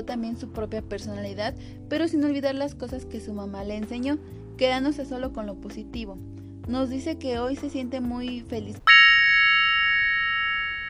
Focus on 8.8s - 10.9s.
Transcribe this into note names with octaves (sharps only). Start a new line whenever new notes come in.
E6 G#6 A#6 C#7 F7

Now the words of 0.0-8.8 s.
también su propia personalidad, pero sin olvidar las cosas que su mamá le enseñó, quedándose solo con lo positivo. Nos dice que hoy se siente muy feliz